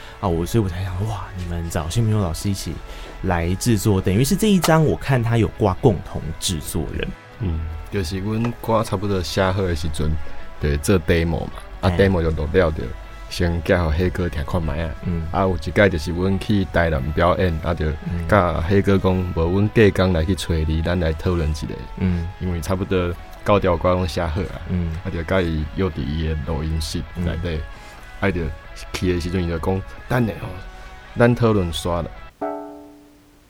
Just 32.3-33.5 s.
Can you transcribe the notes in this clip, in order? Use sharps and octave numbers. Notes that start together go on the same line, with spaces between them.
D4 G#4 E5 F#5 G5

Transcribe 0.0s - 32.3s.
啊。我所以我才想，哇，你们找谢铭祐老师一起。来制作，等于是这一张，我看他有挂共同制作人，嗯，就是阮挂差不多下课的时阵，对，做 demo 嘛，啊，demo 就录了的，先介互黑哥听看麦啊。嗯，啊，有一届就是阮去台南表演，啊，就甲黑哥讲，无阮隔工来去找你，咱来讨论一下。嗯，因为差不多九条歌拢写好啊。嗯，啊，就甲伊约伫伊诶录音室内底，爱着去的时阵伊就讲，等下吼，咱讨论煞了。